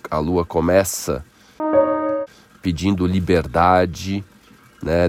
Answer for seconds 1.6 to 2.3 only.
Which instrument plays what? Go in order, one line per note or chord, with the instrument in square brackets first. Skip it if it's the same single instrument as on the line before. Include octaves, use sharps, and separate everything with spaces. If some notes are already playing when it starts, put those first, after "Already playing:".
Already playing: [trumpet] D#4
[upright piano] C#5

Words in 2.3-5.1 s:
pedindo liberdade, né?